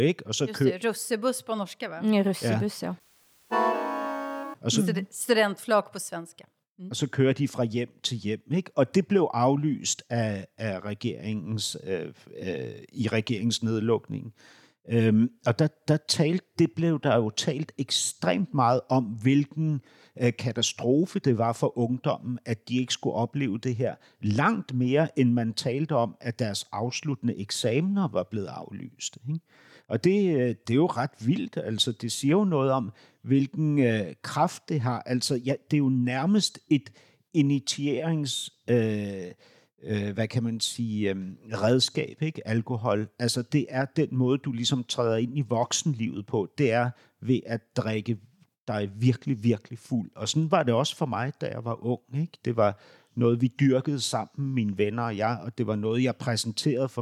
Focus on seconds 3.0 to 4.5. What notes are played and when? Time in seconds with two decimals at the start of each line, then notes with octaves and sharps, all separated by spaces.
3.52 A3 A#3 E4 F#4 B4 A5
3.72 C#4 D#4 C#5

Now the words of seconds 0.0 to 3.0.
Ikke? Og så Just det, russebuss på norska va? Mm, russebuss, ja.